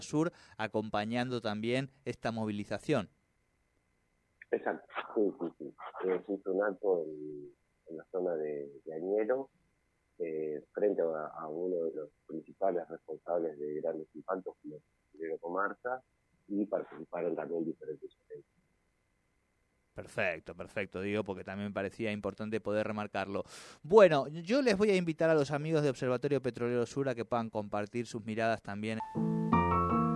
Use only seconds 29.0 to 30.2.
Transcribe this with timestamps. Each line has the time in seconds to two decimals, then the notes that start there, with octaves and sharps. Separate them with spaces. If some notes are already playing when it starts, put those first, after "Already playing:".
Already playing: A5
29.15 E3 A3
29.52 F2 A#5 D6
29.71 C#6 E6
29.89 E3 A#3 C#6 E6